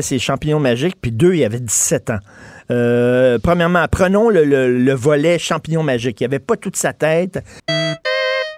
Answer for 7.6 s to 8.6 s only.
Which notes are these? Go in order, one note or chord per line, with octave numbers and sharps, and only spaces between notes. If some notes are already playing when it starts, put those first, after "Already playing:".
D#3 E5
C5 D#5